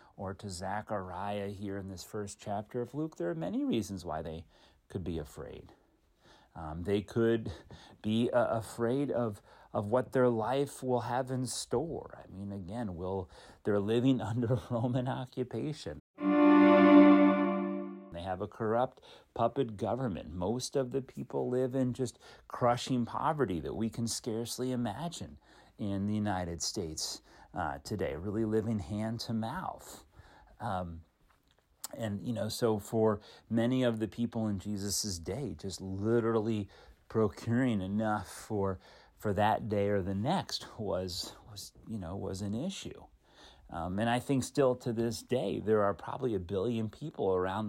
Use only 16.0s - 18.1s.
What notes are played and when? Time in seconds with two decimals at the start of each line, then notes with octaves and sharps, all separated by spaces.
16.22 G3 D4 F4 F#4